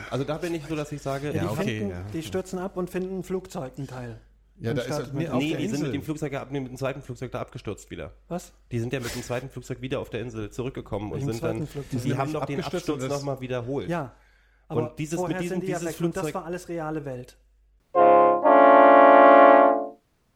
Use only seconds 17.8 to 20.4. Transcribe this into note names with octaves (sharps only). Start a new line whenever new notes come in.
G#2 C#3 F4 C5
A3 C#4 D4 F4